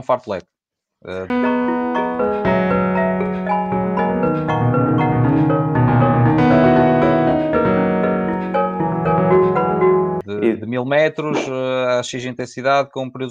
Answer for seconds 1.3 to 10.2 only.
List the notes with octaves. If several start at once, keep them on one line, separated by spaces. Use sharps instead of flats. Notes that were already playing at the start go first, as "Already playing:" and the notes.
Already playing: B3
G#4 D#5 A#5 C#6
E4
G#4 D#5 A#5 C#6
G#3 B4
F#3 E5 A#5
F#3 B4
E5 A#5
G#4
D#5 G#5 B5
F#3 G#4
G#3
A#3 D#5 G#5 B5
B3
D#3 B4
A#2 D#5 F#5 A#5 C#6
B2
C#3 B4
D#3
C#3 D#5 F#5 A#5 C#6
B2
C#3 D#4
D#3
C#3
A#4 C#5
B2 D#4
A#2
A#2 A#4 C#5
B2
D#3 D#4
B3
E4 G#4 C#5
F#4
D#4 F#4
E4 G#4 C#5
C#4 D#4
A#3 G#4 B4 D#5
F#3
C#4
G#4 B4 D#5
E4
A#4 C#5 G#5
E3 E4
F#3
E3 A#4 C#5 G#5
F#3
G#3 F#4
F#3
E3 B4 F#5 B5
G#3
F#4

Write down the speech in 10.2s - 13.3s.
de, e... de mil metros uh, a X intensidade com um período